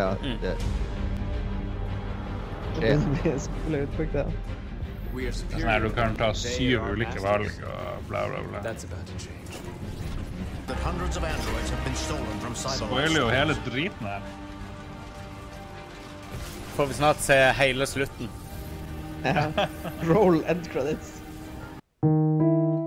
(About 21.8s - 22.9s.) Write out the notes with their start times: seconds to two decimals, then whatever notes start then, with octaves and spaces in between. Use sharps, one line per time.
22.03 D#3
22.40 E4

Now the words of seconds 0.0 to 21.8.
ja. Det. Det blir spillet uttrykk, det. We are Sånn her, du kan ta syv ulike valg og bla, bla, bla. That's about to change. That hundreds of androids have been stolen from CyberLife. Spoiler jo hele driten her. Får vi snart se hele slutten. Roll end credits.